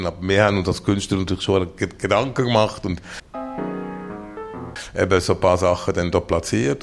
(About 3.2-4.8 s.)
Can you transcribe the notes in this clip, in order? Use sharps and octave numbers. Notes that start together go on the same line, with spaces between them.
C4 E5 G#5 D#6
D#3 F#3 B3 C#4 D#4 G#4
G#2
A4
F2 B2